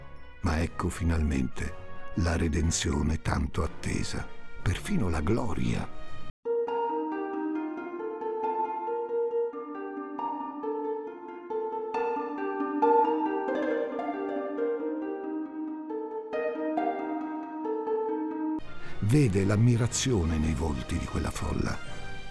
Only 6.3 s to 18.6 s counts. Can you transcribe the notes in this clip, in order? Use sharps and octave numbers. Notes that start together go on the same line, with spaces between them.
A#4
A#4 A#5
D#4
G4
D#4
F4
F4
A4
A4
F4 A5
F4
A#4
A#4
A#4
D4
G4
D4
D4 A#5
D4
A4
A4
F4
F4
A4
A4
A#4 A5
D4
G4
D4
A#4 A5
D#4 A#5
G4
D#4 C5
D5
C5
A#4 D5
D4
F5
G4
D5
D4
A#4 C5
D#4
G4
D#4
D#4
D#4
A4
A4
A#4 D#5
D#4
G4 F5
D#4
D#4
D#4
A4
A4
D#4
D#4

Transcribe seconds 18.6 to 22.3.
Vede l'ammirazione nei volti di quella folla.